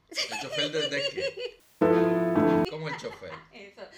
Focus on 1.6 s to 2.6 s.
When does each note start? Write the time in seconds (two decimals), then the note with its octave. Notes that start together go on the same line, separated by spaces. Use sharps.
1.81 F3 B3 E4 A4
2.35 F2 D3 A3 E4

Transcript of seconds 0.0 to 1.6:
¿El chofer de, de qué?